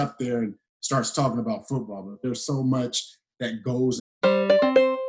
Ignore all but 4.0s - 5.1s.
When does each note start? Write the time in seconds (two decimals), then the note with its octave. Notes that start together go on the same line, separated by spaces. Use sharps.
4.23 G3 C5
4.50 D5
4.62 C4
4.76 C5